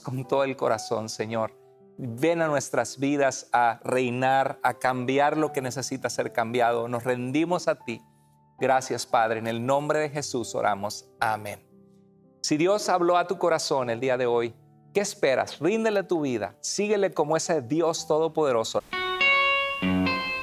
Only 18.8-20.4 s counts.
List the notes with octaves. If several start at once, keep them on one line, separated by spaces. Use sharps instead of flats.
F#4
C#5
F#2
C5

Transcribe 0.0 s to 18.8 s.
con todo el corazón, Señor. Ven a nuestras vidas a reinar, a cambiar lo que necesita ser cambiado. Nos rendimos a ti. Gracias, Padre. En el nombre de Jesús oramos. Amén. Si Dios habló a tu corazón el día de hoy, ¿Qué esperas? Ríndele tu vida, síguele como ese Dios todopoderoso.